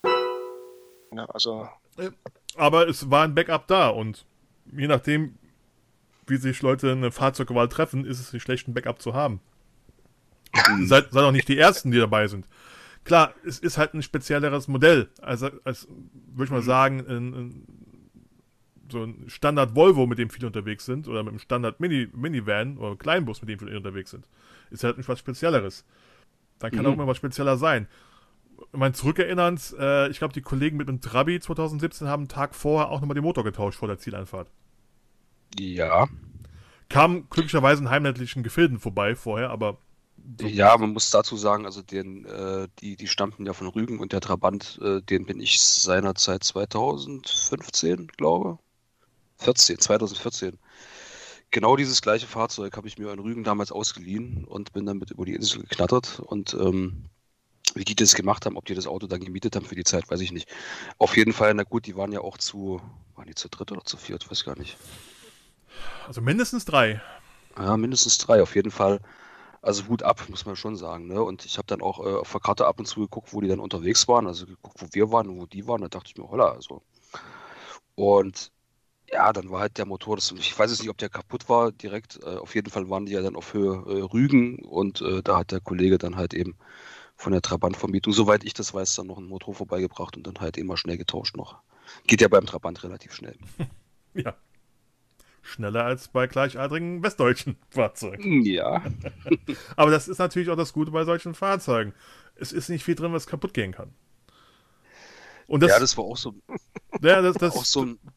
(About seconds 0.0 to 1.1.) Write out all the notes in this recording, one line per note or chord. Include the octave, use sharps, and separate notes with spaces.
F#4 G#4 B4 B5 E6